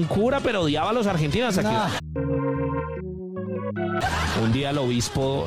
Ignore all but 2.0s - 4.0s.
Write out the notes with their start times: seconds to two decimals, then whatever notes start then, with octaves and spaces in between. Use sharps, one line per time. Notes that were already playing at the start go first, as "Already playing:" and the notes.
Already playing: D#2
2.16 C#3 A#4 C5
2.55 D#2
2.96 F#3
3.36 G#2 C#5
3.46 C5
3.55 B4 C#5
3.76 F3 E5 F#5